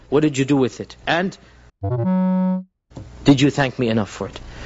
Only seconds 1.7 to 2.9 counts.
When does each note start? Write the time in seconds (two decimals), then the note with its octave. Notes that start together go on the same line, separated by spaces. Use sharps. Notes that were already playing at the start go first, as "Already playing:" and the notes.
1.83 G2
1.90 B2
1.97 A#2
2.04 F#3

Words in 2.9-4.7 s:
did you thank me enough for it?